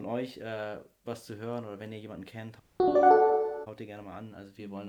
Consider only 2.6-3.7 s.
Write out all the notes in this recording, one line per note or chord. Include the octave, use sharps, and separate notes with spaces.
F#4
D4
D5
F#5
A4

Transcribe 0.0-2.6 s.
euch äh, was zu hören oder wenn ihr jemanden kennt,